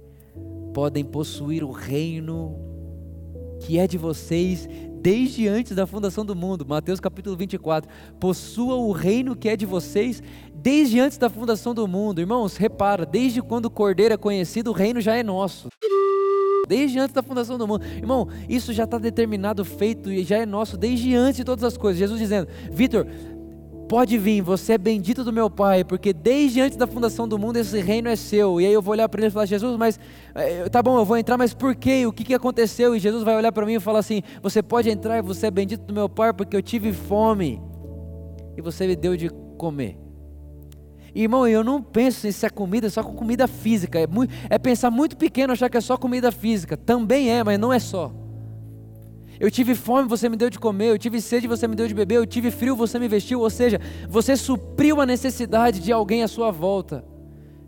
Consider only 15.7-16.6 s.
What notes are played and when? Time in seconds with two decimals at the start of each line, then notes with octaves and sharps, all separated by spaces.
15.82 A4
15.89 G4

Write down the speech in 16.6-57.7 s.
Desde antes da fundação do mundo. Irmão, isso já está determinado, feito e já é nosso desde antes de todas as coisas. Jesus dizendo: Vitor, Pode vir, você é bendito do meu Pai, porque desde antes da fundação do mundo esse reino é seu. E aí eu vou olhar para ele e falar: Jesus, mas eh, tá bom, eu vou entrar, mas por quê? O que, que aconteceu? E Jesus vai olhar para mim e falar assim: Você pode entrar, você é bendito do meu Pai, porque eu tive fome e você me deu de comer. Irmão, eu não penso se é comida só com comida física. É, muito, é pensar muito pequeno achar que é só comida física. Também é, mas não é só. Eu tive fome, você me deu de comer. Eu tive sede, você me deu de beber. Eu tive frio, você me vestiu. Ou seja, você supriu a necessidade de alguém à sua volta.